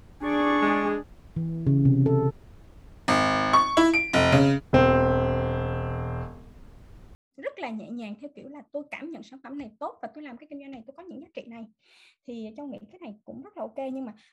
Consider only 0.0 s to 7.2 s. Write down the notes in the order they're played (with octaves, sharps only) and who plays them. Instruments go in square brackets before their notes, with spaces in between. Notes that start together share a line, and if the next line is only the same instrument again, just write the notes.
[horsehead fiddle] D4 G#4 [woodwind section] D5 C#6
[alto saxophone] G#3
[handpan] E3
C#3
C3
A4
[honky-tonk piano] G#1
C#6
E4
D7
F1
C#3
[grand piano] E1 C4